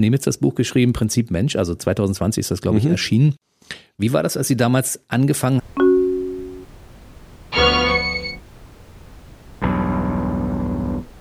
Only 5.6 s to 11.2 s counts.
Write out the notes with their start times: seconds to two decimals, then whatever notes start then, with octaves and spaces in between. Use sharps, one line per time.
5.77 C#4 F#4
7.54 D2 F3 B3 C#6 F6
7.91 C#7
9.62 B1 E2 G2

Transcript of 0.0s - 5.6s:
Nemitz das Buch geschrieben, Prinzip Mensch, also 2020 ist das, glaube ich, mhm. erschienen. Wie war das, als Sie damals angefangen